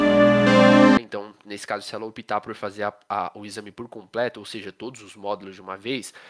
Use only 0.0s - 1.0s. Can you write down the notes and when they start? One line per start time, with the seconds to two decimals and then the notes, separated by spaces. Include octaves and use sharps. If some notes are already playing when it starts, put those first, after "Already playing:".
Already playing: B1 B2 G#3 D4 D5
0.46 C4 C5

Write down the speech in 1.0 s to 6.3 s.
Então, nesse caso, se ela optar por fazer a, a, o exame por completo, ou seja, todos os módulos de uma vez,